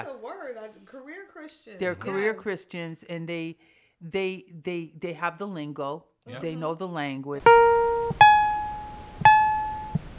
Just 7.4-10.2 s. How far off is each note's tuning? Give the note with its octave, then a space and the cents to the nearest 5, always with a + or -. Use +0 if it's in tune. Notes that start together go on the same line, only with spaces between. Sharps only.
A#4 +0
G#5 +25
A5 -40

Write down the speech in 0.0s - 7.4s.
That's a word. Like, career Christian. They're career Christians and they they they they have the lingo. Yeah. They know the language.